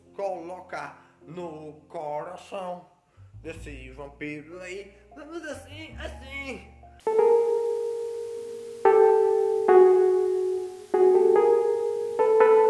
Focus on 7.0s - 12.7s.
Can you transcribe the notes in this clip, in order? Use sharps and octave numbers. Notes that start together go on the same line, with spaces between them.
A4
G#4 A#4
G4 A4
F#4 G#4
F#4 G#4
G4 A4
G#4 A#4
A4 B4
A4 B4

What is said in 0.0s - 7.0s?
colocar no coração desse vampiro aí. Vamos assim, assim,